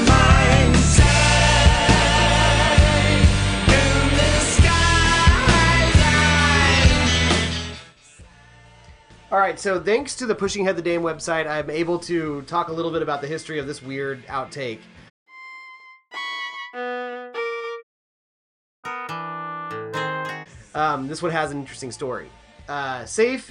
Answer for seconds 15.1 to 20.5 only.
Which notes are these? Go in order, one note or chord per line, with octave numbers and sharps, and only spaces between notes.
C6
B5 C#6
B3
A#4 D6
B3 A#4
E3 D4
A2
D#3 C4 G#4 C5
F#4 G#4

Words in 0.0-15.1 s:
mind. All right, so thanks to the Pushing Head the Dame website, I'm able to talk a little bit about the history of this weird outtake.